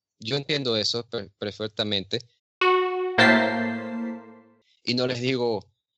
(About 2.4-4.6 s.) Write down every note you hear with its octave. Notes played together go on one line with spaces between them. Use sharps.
F#4
A2 A#3 C5 A5 B6 C7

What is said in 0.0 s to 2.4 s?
Yo entiendo eso perfectamente